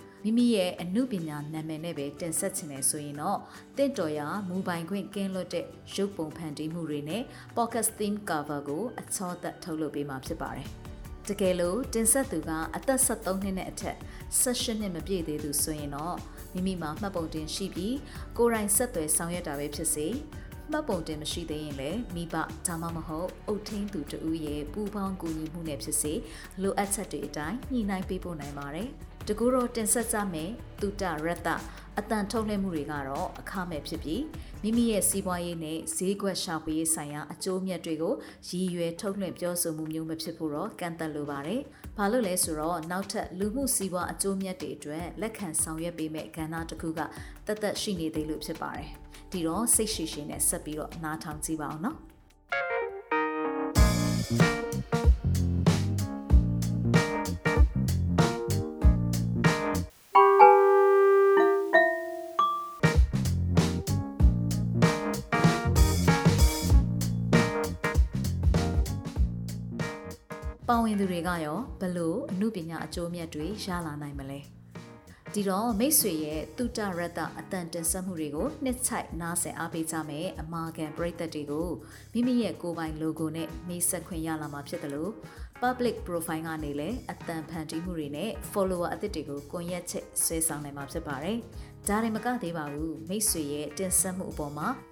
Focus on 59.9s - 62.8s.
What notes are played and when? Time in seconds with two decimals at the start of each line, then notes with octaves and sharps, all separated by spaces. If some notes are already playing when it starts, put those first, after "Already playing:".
60.15 G4 G5 B5 C#6
60.39 B4 G#5 A5
61.37 E4 F5
61.73 F4 E5 F5
62.39 D6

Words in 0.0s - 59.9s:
မိမိရဲ့အမှုပညာနာမည်နဲ့ပဲတင်ဆက်ချင်တယ်ဆိုရင်တော့တင့်တော်ရာမူပိုင်ခွင့်ကင်းလွတ်တဲ့ရုပ်ပုံဖန်တီးမှုတွေနဲ့ pocket theme cover ကိုအချောသက်ထုတ်လုပ်ပေးမှာဖြစ်ပါတယ် တကယ်လို့တင်ဆက်သူကအသက်73နှစ်နဲ့အထက် 18နှစ်မပြည့်သေးသူဆိုရင်တော့ မိမိမှာမှတ်ပုံတင်ရှိပြီးကိုယ်တိုင်ဆက်သွယ်ဆောင်ရွက်တာပဲဖြစ်စေမှတ်ပုံတင်မရှိသေးရင်လည်းမိဘဒါမှမဟုတ်အုတ်ထင်းသူတူရဲ့ပူပေါင်းကူညီမှုနဲ့ဖြစ်စေလိုအပ်ချက်တွေအတိုင်းညှိနှိုင်းပေးဖို့နိုင်ပါတယ်။တကူတော့တင်ဆက်ကြမယ်တူတာရတ္တအတန်ထုတ်လွှင့်မှုတွေကတော့အခမဲ့ဖြစ်ပြီးမိမိရဲ့စီးပွားရေးနဲ့ဈေးကွက်ရှာဖွေရေးဆိုင်ရာအကျိုးမြတ်တွေကိုရည်ရွယ်ထုတ်လွှင့်ပြောဆိုမှုမျိုးမဖြစ်ဖို့တော့ကန့်သတ်လိုပါတယ်။ဘာလို့လဲဆိုတော့နောက်ထပ်လူမှုစီးပွားအကျိုးမြတ်တွေအတွက်လက်ခံဆောင်ရွက်ပေးမဲ့ကဏ္ဍတစ်ခုကတသက်ရှိနေသေးလို့ဖြစ်ပါတယ်။ဒီတော့စိတ်ရှိရှိနဲ့ဆက်ပြီးတော့နားထောင်ကြည့်ပါအောင်နော်။